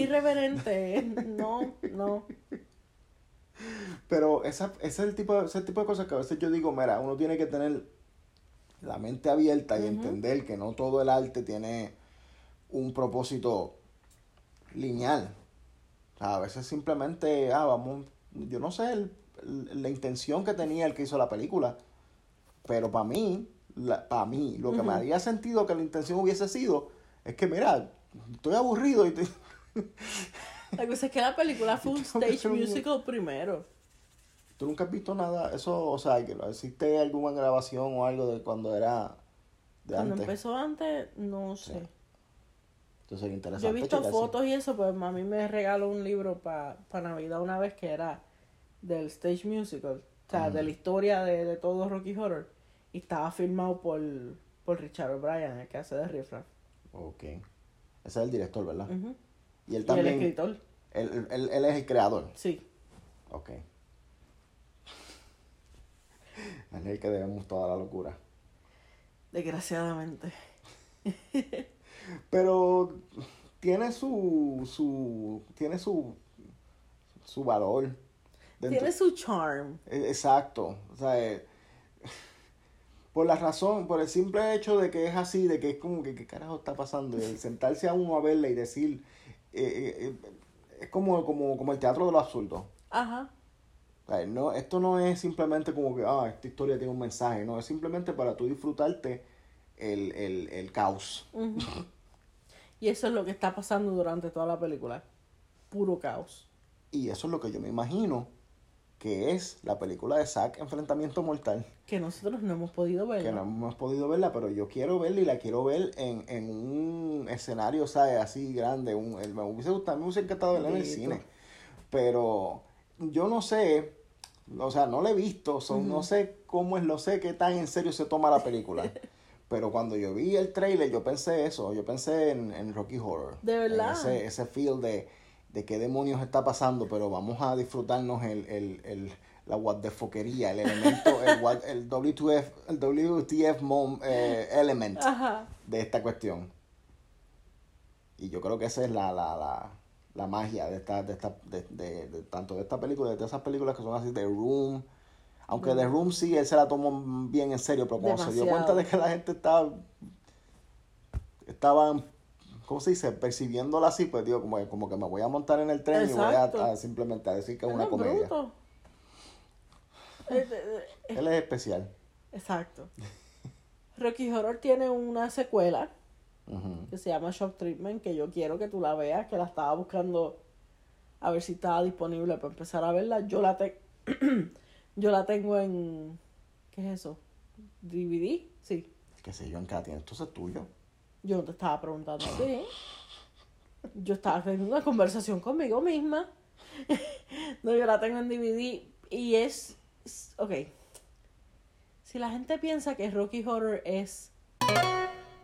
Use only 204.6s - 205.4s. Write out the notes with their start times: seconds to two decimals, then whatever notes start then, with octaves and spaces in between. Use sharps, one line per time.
204.61 B4
204.68 G#3
204.76 F4
204.83 F#4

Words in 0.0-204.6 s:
irreverente. No, no. Pero esa, ese es el tipo, de- ese tipo de cosas que a veces yo digo, mira, uno tiene que tener la mente abierta y entender que no todo el arte tiene un propósito lineal. O sea, a veces simplemente, ah, vamos, yo no sé el- el- la intención que tenía el que hizo la película, pero para mí, para mí, lo que me haría sentido que la intención hubiese sido, es que mira, estoy aburrido y te- La cosa es que la película fue un stage un- musical primero. ¿Tú nunca has visto nada? Eso, o sea, que existe alguna grabación o algo de cuando era de Cuando antes. empezó antes, no sé. Sí. Entonces interesante. Yo he visto fotos y eso, pues mami me regaló un libro para Navidad una vez que era del stage musical, o sea, de la historia de, de todo Rocky Horror. Y estaba firmado por, por Richard O'Brien, el que hace de Riff. Ok. Ese es el director, ¿verdad? Ujú. Y él Y el también. escritor, Él, él- él es el creador. sí. Ok. Es el que debemos toda la locura. Desgraciadamente. Pero tiene su. su tiene su. su valor. dentro- Tiene su charm. Eh, Exacto. O sea, eh, por la razón, por el simple hecho de que es así, de que es como que qué carajo está pasando, el sentarse a uno a verla y decir, eh, eh, es como, como, como el teatro de lo absurdo. Ajá. O sea, no, esto no es simplemente como que, ah, esta historia tiene un mensaje, no, es simplemente para tú disfrutarte el, el, el caos. Ujú. Y eso es lo que está pasando durante toda la película. Puro caos. Y eso es lo que yo me imagino que es la película de Zack Enfrentamiento Mortal. Que nosotros no hemos podido ver. que no hemos podido verla, pero yo quiero verla y la quiero ver en, en un escenario, ¿sabes? Así grande. Un, el- me hubiese gustado, me hubiese encantado verla en el cine. Pero yo no sé, o sea, no la he visto, so, no sé cómo es, no sé qué tan en serio se toma la película. pero cuando yo vi el trailer, yo pensé eso, yo pensé en, en Rocky Horror. ¿De verdad? Ese, ese feel de... de qué demonios está pasando, pero vamos a disfrutarnos el, el, el la what the foquería, el elemento, el, what- el W2F, el WTF mom, eh, element Ajá. de esta cuestión. Y yo creo que esa es la, la, la, la magia de esta, de esta, de, de- de- tanto de esta película, de esas películas que son así, The Room. Aunque The Room sí, él se la tomó bien en serio, pero cuando se dio cuenta de que la gente estaba, estaban, ¿cómo se dice? Percibiéndola así, pues digo, como, que- como que me voy a montar en el tren y voy a, Exacto. a simplemente a decir que es una comedia. bruto. Él es especial. Exacto. Rocky Horror tiene una secuela que se llama Shock Treatment, que yo quiero que tú la veas, que la estaba buscando a ver si estaba disponible para empezar a verla. Yo la te yo la tengo en ¿qué es eso? DVD, sí. Qué sé yo, en cada tiene. Esto es tuyo. Yo no te estaba preguntando a ti. Yo estaba teniendo una conversación conmigo misma. no, yo la tengo en DVD y es, es- ok. Si la gente piensa que Rocky Horror es